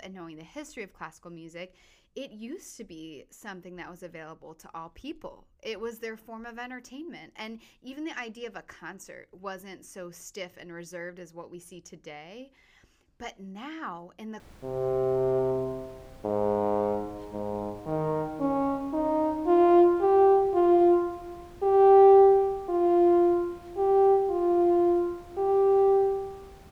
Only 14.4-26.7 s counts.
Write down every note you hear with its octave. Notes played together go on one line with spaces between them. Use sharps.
C3
G#2
G#2
D#3
C#4
D#4
F4
G4
F4
G4
F4
G4
F4
G4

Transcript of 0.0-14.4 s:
and knowing the history of classical music it used to be something that was available to all people. It was their form of entertainment. And even the idea of a concert wasn't so stiff and reserved as what we see today. But now in the